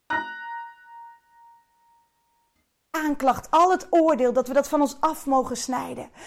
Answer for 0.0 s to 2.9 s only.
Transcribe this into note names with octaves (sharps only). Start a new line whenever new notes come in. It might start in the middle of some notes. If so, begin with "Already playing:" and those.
A#5 F#6 A#6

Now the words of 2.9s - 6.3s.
aanklacht, al het oordeel, dat we dat van ons af mogen snijden.